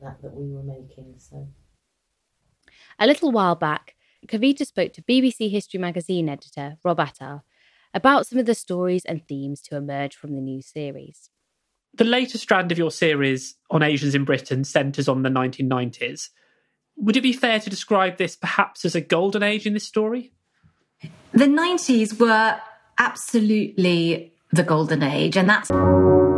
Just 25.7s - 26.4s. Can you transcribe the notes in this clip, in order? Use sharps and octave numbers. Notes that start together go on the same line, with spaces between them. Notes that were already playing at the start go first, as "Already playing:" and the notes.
Already playing: F#2 F#3
F#2
D3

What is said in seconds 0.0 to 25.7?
that that we were making. So a little while back, Kavita spoke to BBC History magazine editor Rob Attar about some of the stories and themes to emerge from the new series. The latest strand of your series on Asians in Britain centres on the 1990s. Would it be fair to describe this perhaps as a golden age in this story? The 90s were absolutely the golden age, and that's